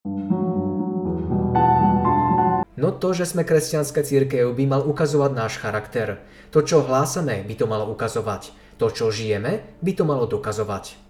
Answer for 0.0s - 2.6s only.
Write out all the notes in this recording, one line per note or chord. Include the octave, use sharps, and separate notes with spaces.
G2
F#3
G2
F#3
E2
B2 G3
E2 F#5 A5
B2 G3
G2 A5 C6
F#3
F#5 A5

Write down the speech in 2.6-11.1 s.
No to, že sme kresťanská cirkev, by mal ukazovať náš charakter. To, čo hlásame, by to malo ukazovať. To, čo žijeme, by to malo dokazovať.